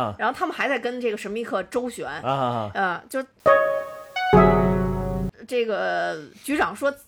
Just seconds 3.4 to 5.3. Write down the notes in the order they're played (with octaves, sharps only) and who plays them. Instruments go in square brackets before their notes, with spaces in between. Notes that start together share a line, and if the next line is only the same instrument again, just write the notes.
[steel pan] C#5 D#5
[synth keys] F#5
[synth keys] G1 C3 F#3 [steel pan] G#4 E5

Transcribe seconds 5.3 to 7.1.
这个局长说。